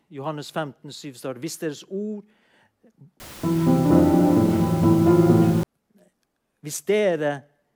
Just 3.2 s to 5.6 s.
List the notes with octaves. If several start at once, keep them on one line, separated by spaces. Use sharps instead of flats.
E3 E4
C3
D4
F2 E4
F2 D4
A2 E4
E3
A2 E4
E3 F3 F4
A2